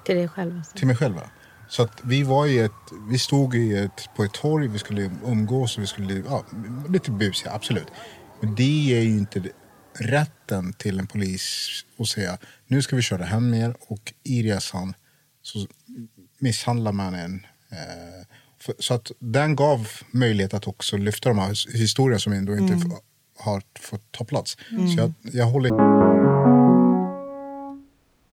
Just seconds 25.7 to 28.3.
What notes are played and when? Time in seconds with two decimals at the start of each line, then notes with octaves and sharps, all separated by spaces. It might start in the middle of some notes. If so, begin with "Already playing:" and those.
Already playing: A2
25.79 G#3 C#4
26.00 F#2
26.23 C#3
26.45 B3
26.67 F#3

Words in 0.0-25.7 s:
Till dig själv alltså. Till mig själva. Så att vi var i ett, vi stod i ett, på ett torg, vi skulle umgås och vi skulle, ja, lite busiga, absolut. Men det är ju inte rätten till en polis att säga, nu ska vi köra hem er och i resan så misshandlar man en. Eh, så att den gav möjlighet att också lyfta de här historierna som ändå inte f- har fått ta plats. Så jag, jag håller